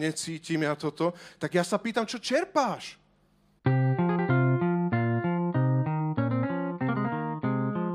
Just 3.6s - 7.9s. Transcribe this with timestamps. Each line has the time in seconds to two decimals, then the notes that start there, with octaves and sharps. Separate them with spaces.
3.66 C3 G4
3.99 F3
4.09 G#4
4.19 G4
4.29 C3 F4
4.61 F3
4.92 A#2 F4
5.24 F3
5.54 C3 D#4
5.86 D#3
6.17 A#2 C#4
6.31 C4
6.43 C#4
6.50 F3
6.81 C3 C4
6.89 A#3
6.96 G#3
7.05 A#3
7.12 D#3
7.43 C3 G#3
7.75 F3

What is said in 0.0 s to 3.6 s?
necítim, ja toto, tak ja sa pýtam, čo čerpáš?